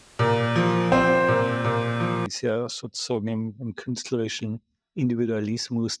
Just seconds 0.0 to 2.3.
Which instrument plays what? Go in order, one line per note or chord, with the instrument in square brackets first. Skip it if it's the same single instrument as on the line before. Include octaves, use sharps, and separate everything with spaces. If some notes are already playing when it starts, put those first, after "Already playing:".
[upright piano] A#2
F3
[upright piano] C4 [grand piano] C5
[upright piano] A#2
A#2
F3